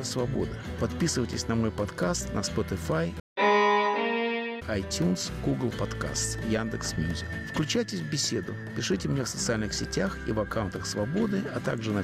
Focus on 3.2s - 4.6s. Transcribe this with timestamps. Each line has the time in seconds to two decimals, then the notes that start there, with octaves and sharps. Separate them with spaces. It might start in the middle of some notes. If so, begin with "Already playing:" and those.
3.38 G#3 B5
3.96 A#3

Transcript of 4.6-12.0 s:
iTunes, Google Podcasts, Яндекс Music. Включайтесь в беседу, пишите мне в социальных сетях и в аккаунтах Свободы, а также на